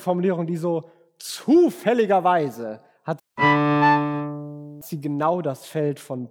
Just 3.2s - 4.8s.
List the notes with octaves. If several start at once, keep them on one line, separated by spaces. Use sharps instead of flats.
D3 B5
A5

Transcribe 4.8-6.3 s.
sie genau das Feld von